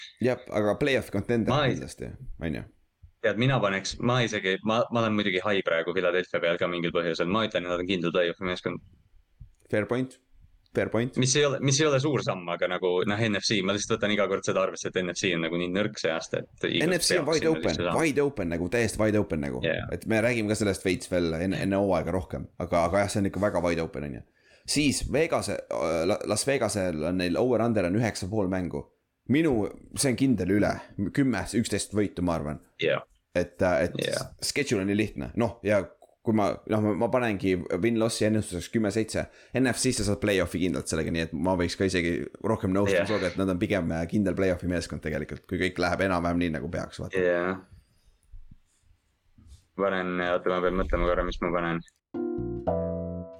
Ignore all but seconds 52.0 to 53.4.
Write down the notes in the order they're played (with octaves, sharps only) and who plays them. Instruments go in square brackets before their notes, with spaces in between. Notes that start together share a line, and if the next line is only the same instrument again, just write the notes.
[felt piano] B3 D#4 F4
[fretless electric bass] A#1
[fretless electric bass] F2 [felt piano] B4 D5 E5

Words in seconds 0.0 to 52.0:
jah, aga play-off contender kindlasti, on ju tead, mina paneks, ma isegi, ma, ma olen muidugi hai praegu Philadelphia peal ka mingil põhjusel, ma ütlen, et nad on kindel play-off'i meeskond. Fair point fair point. mis ei ole, mis ei ole suur samm, aga nagu noh, NFC, ma lihtsalt võtan iga kord seda arvesse, et NFC on nagu nii nõrk see aasta, et. NFC on wide open, wide open nagu täiesti wide open nagu yeah., et me räägime ka sellest veits veel enne, enne hooaega rohkem, aga, aga jah, see on ikka väga wide open on ju. siis Vegase, Las Vegasel on neil over-under on üheksa pool mängu. minu, see on kindel üle, kümme, üksteist võitu, ma arvan yeah et, et yeah. schedule on nii lihtne, noh ja kui ma, noh, ma panengi win-loss'i ennustuseks kümme-seitse. NFC-sse saad play-off'i kindlalt sellega, nii et ma võiks ka isegi rohkem nõustuda yeah. sinuga, et nad on pigem äh, kindel play-off'i meeskond tegelikult, kui kõik läheb enam-vähem nii nagu peaks, vaata. yeah.. panen, oota, ma pean mõtlema korra, mis ma panen.